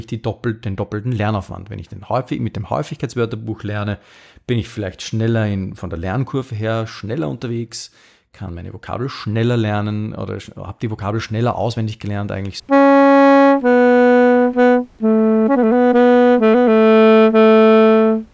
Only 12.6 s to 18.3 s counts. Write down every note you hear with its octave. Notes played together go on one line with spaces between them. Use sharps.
C#4
B3
B3
A3
C#4
B3
A3
B3
B3
A3
B3
A3
A3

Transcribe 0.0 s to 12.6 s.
ich die doppelt, den doppelten Lernaufwand. Wenn ich den häufig, mit dem Häufigkeitswörterbuch lerne, bin ich vielleicht schneller in, von der Lernkurve her schneller unterwegs, kann meine Vokabel schneller lernen oder habe die Vokabel schneller auswendig gelernt, eigentlich